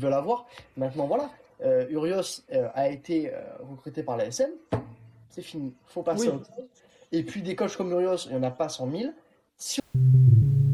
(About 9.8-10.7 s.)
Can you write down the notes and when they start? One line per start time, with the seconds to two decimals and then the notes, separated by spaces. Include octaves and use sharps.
9.94 C3
10.14 C3
10.27 A2
10.42 C#3